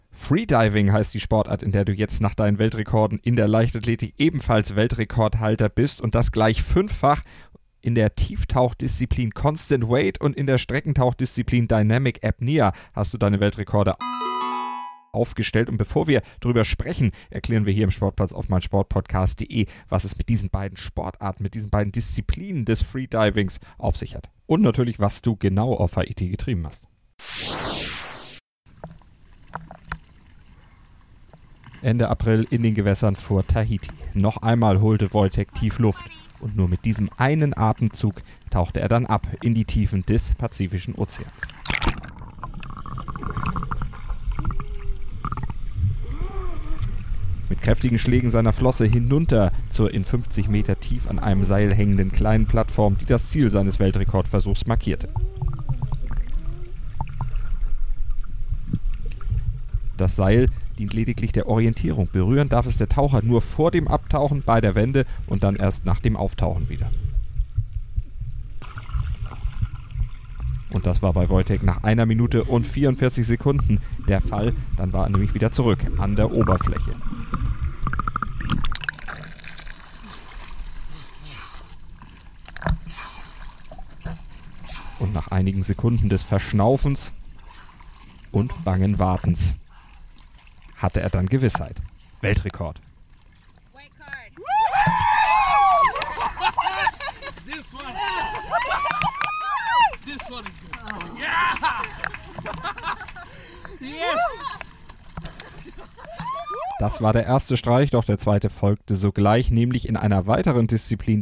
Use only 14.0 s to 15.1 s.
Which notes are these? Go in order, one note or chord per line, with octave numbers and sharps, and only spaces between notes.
B3 B5 D#6
E6
F#4 A4 B5 D#6
B5
B3 A5 C#6
G#5 B5